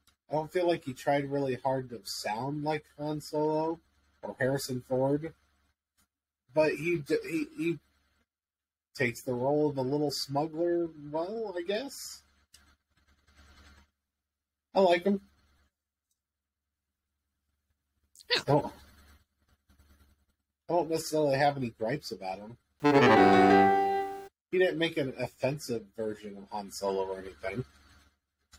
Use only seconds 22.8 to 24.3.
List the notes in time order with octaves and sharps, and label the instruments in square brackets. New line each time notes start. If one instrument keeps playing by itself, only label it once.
[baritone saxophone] D3
C#3
[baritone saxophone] B2 [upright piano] A4
[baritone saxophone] A2 [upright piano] G4
[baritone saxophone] G2 [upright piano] F#4
[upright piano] F#4
G4